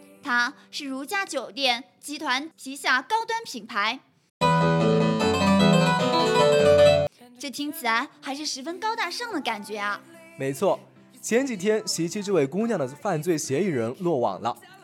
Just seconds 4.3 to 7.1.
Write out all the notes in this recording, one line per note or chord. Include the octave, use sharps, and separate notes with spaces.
E2 B4
E2
A2
A2
F#2 A4
C5
G3
D5
E2 E5
C5
F#3
B4
B2 C4
E4
A3
F#4
B4
D3 A4
C5
F#2
D5
D3 D5
E5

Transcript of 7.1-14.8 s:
这听起来还是十分高大上的感觉啊。没错。前几天袭击这位姑娘的犯罪嫌疑人落网了，